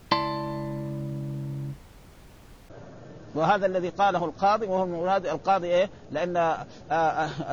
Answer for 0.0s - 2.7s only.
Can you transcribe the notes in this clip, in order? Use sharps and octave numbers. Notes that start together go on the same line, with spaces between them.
C#2 E4 D5 A5 C6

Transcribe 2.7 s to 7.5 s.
وهذا الذي قاله القاضي وهو مراد القاضي إيه؟ لأن آه، آه،